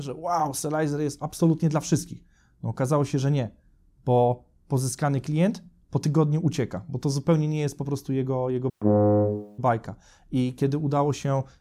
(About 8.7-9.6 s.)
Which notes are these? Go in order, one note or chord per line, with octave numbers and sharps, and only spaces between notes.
G#2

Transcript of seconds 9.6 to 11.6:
bajka. I kiedy udało się